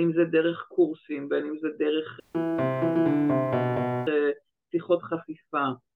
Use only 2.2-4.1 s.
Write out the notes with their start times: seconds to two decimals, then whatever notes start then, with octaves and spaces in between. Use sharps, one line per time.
2.35 E3
2.58 C3
2.82 E3
2.95 E3
3.06 D3
3.29 C3
3.52 B2
3.76 B2